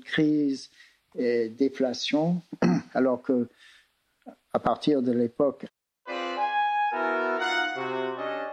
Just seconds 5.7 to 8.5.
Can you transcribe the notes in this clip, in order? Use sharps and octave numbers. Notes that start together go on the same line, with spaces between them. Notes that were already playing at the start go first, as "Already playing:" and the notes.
C4 F4 G#4 B4 C5 D5
G#5
B3 E4 F#4 A4 A#4
D#4 F4 F5 F#5
C3 F#4
C#4 D4 G4 A4 D#5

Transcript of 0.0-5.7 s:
crise et déflation, alors que à partir de l'époque